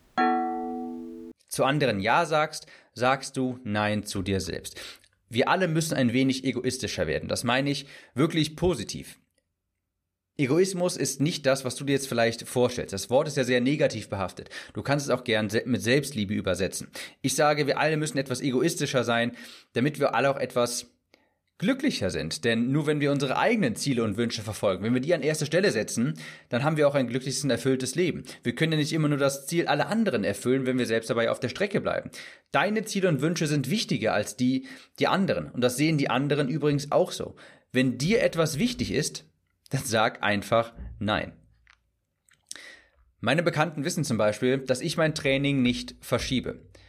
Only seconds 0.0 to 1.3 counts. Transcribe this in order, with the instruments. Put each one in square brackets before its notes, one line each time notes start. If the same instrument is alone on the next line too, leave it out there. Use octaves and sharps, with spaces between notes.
[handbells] B3 E4 A4 F#5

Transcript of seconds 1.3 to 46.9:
zu anderen Ja sagst, sagst du Nein zu dir selbst. Wir alle müssen ein wenig egoistischer werden. Das meine ich wirklich positiv. Egoismus ist nicht das, was du dir jetzt vielleicht vorstellst. Das Wort ist ja sehr negativ behaftet. Du kannst es auch gern mit Selbstliebe übersetzen. Ich sage, wir alle müssen etwas egoistischer sein, damit wir alle auch etwas glücklicher sind. Denn nur wenn wir unsere eigenen Ziele und Wünsche verfolgen, wenn wir die an erste Stelle setzen, dann haben wir auch ein glückliches und erfülltes Leben. Wir können ja nicht immer nur das Ziel aller anderen erfüllen, wenn wir selbst dabei auf der Strecke bleiben. Deine Ziele und Wünsche sind wichtiger als die, die anderen. Und das sehen die anderen übrigens auch so. Wenn dir etwas wichtig ist, dann sag einfach Nein. Meine Bekannten wissen zum Beispiel, dass ich mein Training nicht verschiebe.